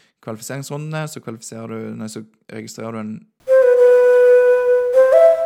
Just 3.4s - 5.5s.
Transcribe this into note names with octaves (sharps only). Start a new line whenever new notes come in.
C5
B4
B4
C5
E5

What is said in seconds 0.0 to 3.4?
kvalifiseringsrundene, så, kvalifiserer du, nei, så registrerer du en